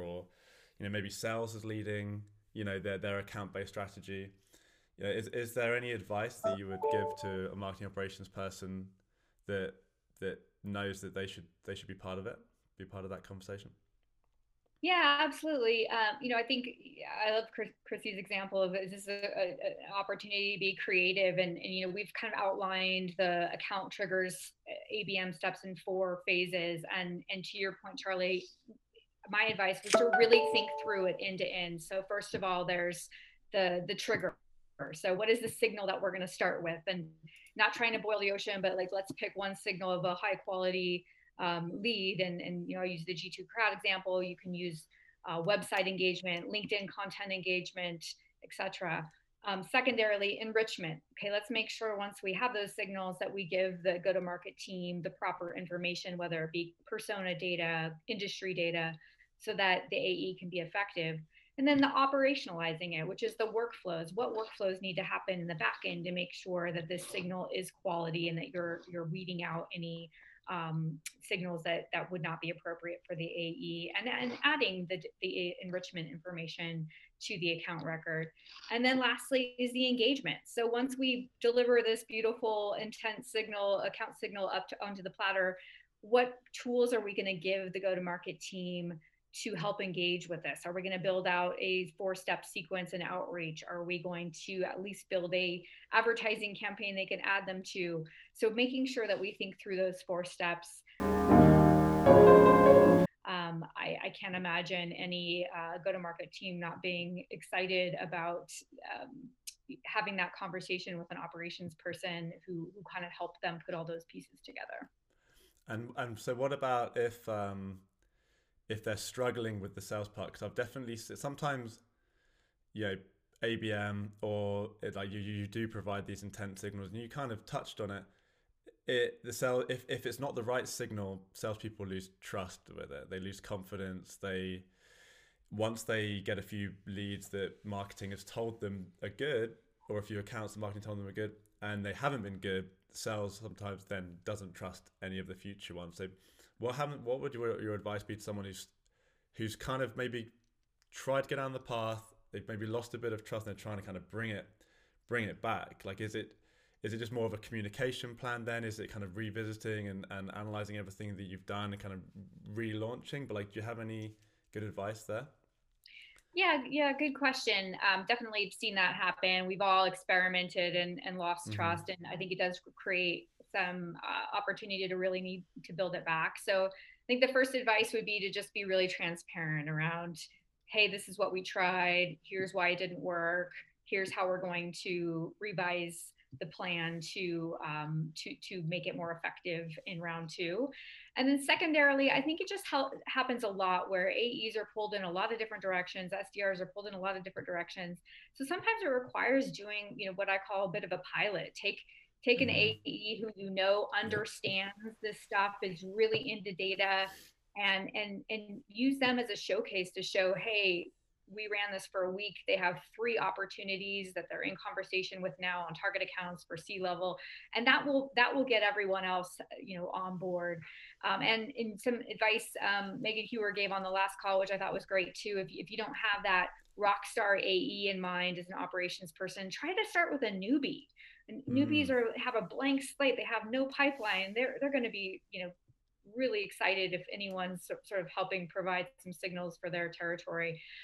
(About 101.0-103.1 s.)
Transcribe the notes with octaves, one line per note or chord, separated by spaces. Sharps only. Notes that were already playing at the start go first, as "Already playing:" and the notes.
Already playing: D#2 C#3 G3
D#2 D#3 G3
C#2 C#3 F3 G#3 C#5
C5
C5
C#5
F3